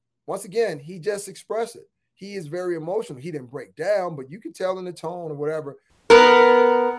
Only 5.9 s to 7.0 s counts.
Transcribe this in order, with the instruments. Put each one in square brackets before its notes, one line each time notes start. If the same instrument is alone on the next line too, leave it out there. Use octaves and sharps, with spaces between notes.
[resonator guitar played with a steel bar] B3 A#4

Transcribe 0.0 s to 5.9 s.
once again, he just expressed it. He is very emotional. He didn't break down, but you can tell in the tone or whatever.